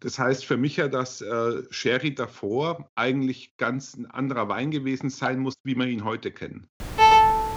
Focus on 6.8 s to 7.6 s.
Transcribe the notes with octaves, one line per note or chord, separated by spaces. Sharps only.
A4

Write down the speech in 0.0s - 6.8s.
Das heißt für mich ja, dass äh, Sherry davor eigentlich ganz ein anderer Wein gewesen sein muss, wie wir ihn heute kennen.